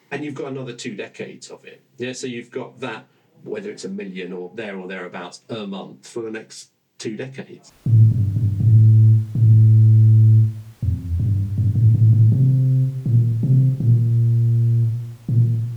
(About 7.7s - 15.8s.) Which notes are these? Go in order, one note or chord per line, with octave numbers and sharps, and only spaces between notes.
A2
G2
G2
A2
A2
F2
G2
G2
A2
A2
A2
C3
A#2
C3
A#2
A#2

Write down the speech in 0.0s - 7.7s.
And you've got another two decades of it. Yeah, so you've got that, whether it's a million or there or thereabouts a month for the next two decades.